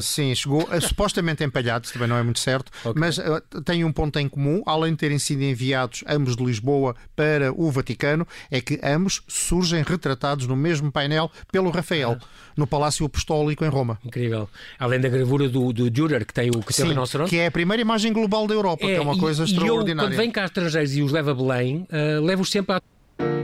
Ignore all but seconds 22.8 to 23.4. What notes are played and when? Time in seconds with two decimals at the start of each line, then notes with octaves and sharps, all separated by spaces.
23.19 D3 F3 A#3